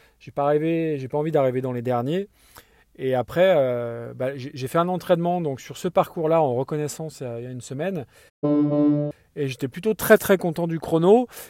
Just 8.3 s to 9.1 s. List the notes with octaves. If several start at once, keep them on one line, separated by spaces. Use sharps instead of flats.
D3
D3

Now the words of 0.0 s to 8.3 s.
J'ai pas pas envie d'arriver dans les derniers. Et après, euh, bah, j'ai fait un entraînement donc sur ce parcours-là en reconnaissance il y a une semaine.